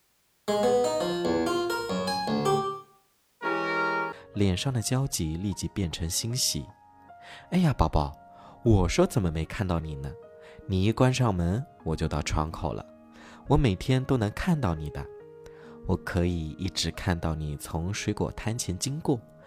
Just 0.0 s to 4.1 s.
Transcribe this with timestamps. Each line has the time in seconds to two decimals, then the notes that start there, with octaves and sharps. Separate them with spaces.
0.48 G#3
0.63 B3
0.84 D#4
1.01 F3
1.25 E2
1.47 F4
1.70 A#4
1.90 F#2
2.07 G#5
2.28 D2
2.45 G4
3.42 E3 G#3 C#4 G4 A#4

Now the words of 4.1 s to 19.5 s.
脸上的焦急立即变成欣喜。“哎呀，宝宝，我说怎么没看到你呢？你一关上门，我就到窗口了。”我每天都能看到你的，我可以一直看到你从水果摊前经过，